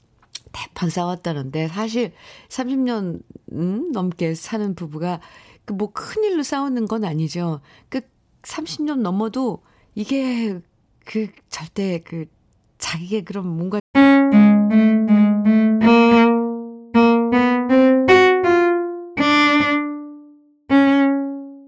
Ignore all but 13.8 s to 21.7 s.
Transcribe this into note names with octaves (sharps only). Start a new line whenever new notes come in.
C#4
G#3
A3
G#3
A3
A#3
A#3
B3
C4
F#4
F4
D4
C#4